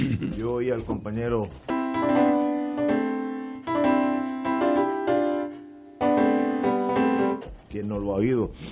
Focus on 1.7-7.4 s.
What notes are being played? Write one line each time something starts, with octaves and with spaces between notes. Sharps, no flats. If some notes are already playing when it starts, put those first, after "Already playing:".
Already playing: C4 E4
E4
D4
C4
B3 D4
D4
A3 C4
E4
D4
C4 E4
C4 E4
D4 F4
E4 G4
D4 F4
B3 D4
A3 C4
G3 B3
B3
A3 C4
G3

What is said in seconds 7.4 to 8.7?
quien no lo ha oído,